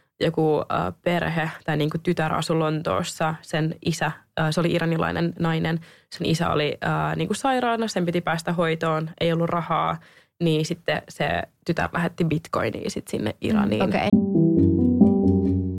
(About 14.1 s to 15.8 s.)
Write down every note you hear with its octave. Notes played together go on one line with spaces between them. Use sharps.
G3
E3
F#2
B3
G3
F#2
F#2